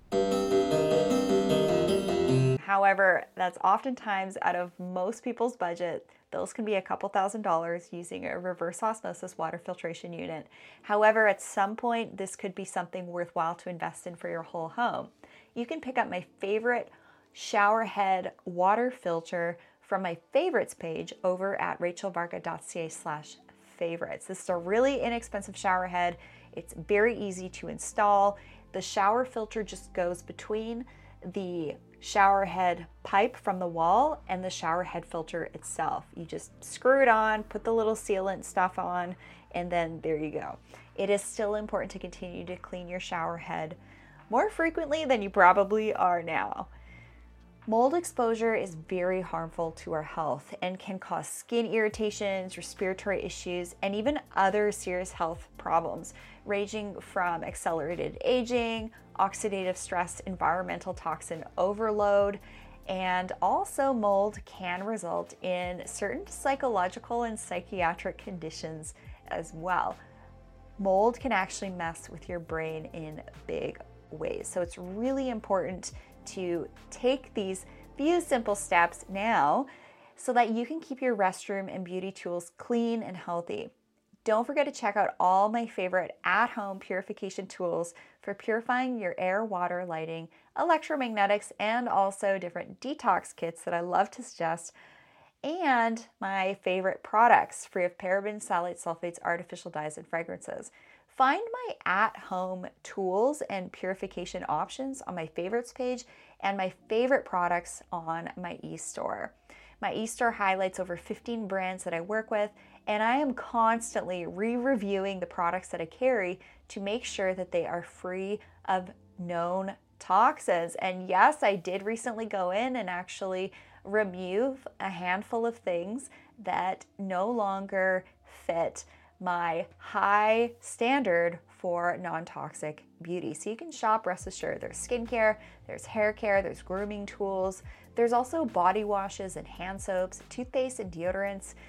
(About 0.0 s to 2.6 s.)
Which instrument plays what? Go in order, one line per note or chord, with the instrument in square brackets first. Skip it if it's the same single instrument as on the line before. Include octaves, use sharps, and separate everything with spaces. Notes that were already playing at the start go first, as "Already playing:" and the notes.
[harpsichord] G2
C4
G2
D#3
G2
C4
G2
D#3
F2
G3
F2
C3